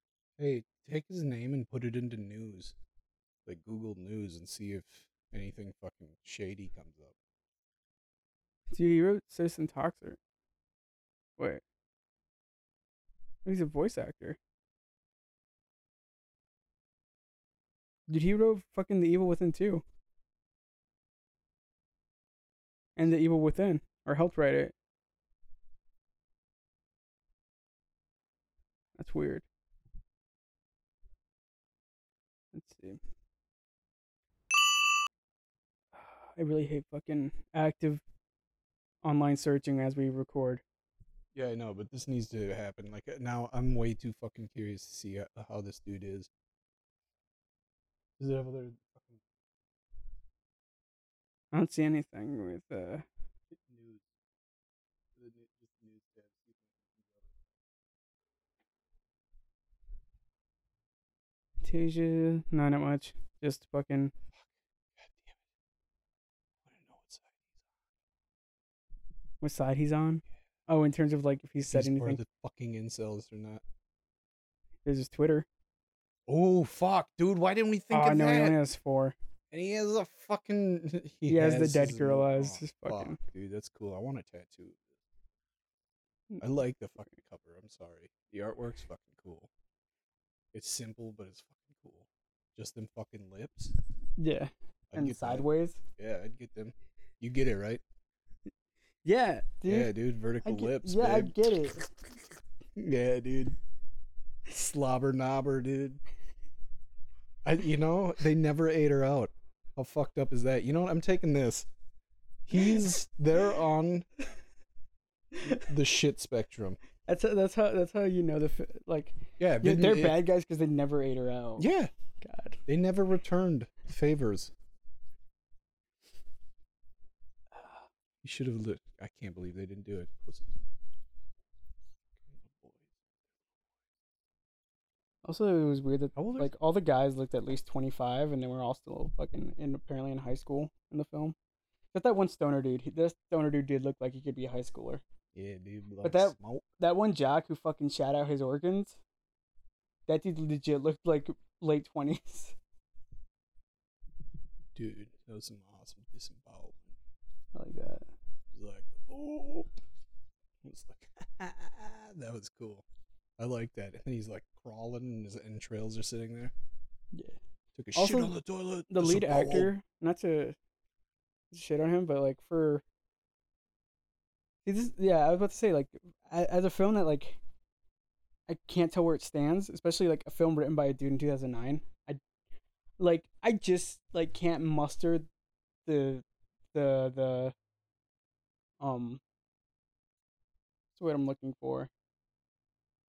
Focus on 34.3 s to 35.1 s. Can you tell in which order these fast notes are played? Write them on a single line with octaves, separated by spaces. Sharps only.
E7 D6 F#7